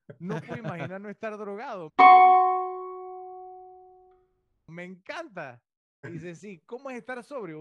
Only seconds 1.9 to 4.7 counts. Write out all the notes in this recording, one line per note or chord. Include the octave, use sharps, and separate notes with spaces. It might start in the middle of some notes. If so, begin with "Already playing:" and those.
F#4 C6 C#6